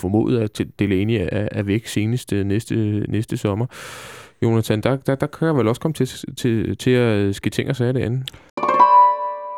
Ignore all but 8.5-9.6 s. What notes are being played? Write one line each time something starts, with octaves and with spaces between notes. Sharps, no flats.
D5
C#6
C5
D5
B5